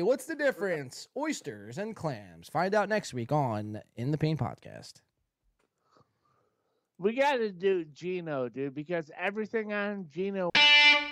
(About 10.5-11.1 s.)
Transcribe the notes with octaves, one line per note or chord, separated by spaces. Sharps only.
D4